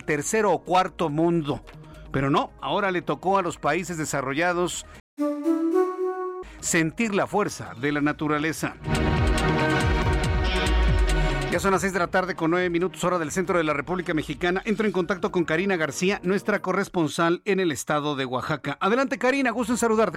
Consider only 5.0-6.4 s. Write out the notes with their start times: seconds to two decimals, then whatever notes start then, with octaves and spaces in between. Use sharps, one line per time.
5.18 D4
5.44 E4
5.72 F#4
5.99 F#4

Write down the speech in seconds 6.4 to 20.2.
sentir la fuerza de la naturaleza. Ya son las 6 de la tarde con 9 minutos hora del centro de la República Mexicana. Entro en contacto con Karina García, nuestra corresponsal en el estado de Oaxaca. Adelante Karina, gusto en saludarte.